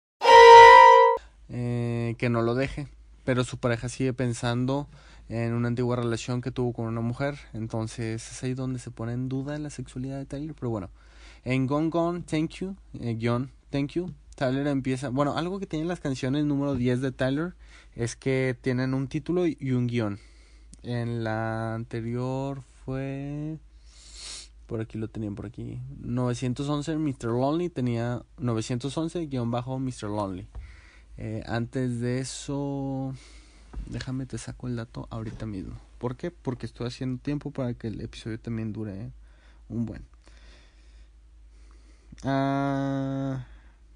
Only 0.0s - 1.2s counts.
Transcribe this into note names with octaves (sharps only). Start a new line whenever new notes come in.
A#4 C5 B5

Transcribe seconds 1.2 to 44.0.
eh, que no lo deje, pero su pareja sigue pensando en una antigua relación que tuvo con una mujer, entonces es ahí donde se pone en duda la sexualidad de Tyler, pero bueno, en Gone Gone, Thank You, eh, guion, Thank You, Tyler empieza, bueno, algo que tienen las canciones número 10 de Tyler es que tienen un título y un guion. En la anterior fue por aquí lo tenían por aquí. 911 Mr. Lonely tenía 911 guion bajo Mr. Lonely. Eh, antes de eso, déjame te saco el dato ahorita mismo. ¿Por qué? Porque estoy haciendo tiempo para que el episodio también dure un buen. Ah,